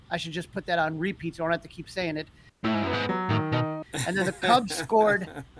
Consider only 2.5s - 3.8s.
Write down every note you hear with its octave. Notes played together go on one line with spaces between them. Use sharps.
A2 E4
G#2
F#2 B3
G#2
F#3
A2 D#3
B2 D#4